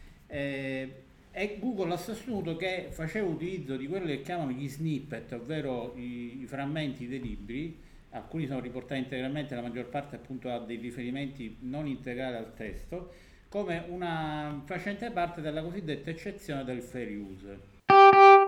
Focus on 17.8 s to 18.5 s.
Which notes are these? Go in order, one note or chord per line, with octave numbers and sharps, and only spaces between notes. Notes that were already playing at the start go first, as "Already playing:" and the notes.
G4
G4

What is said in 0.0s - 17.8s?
Eh, e Google ha sostenuto che faceva utilizzo di quelli che chiamano gli snippet, ovvero i, i frammenti dei libri, alcuni sono riportati integralmente, la maggior parte appunto ha dei riferimenti non integrali al testo, come una facente parte della cosiddetta eccezione del fair use,